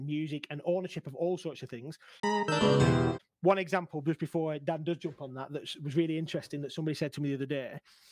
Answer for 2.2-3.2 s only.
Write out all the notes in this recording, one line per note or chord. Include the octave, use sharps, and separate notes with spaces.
G#3 A#5 B5
D#3 D4 A#4 E6 G6
C#2 B2 D5
E2 B2 E4 G4 C5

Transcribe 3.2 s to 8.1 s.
One example, just before Dan does jump on that, that was really interesting that somebody said to me the other day.